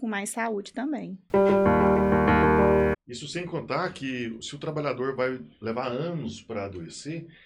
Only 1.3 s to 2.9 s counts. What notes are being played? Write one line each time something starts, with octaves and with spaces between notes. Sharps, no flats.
G3
G3
D#2
G3
G3
D#2
D#2
D#2
G3